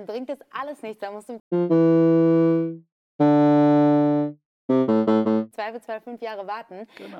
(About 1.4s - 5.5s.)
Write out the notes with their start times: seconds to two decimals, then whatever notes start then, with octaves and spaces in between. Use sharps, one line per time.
1.52 F3
1.70 E3
3.20 D3
4.69 C3
4.88 A2
5.07 A2
5.26 A2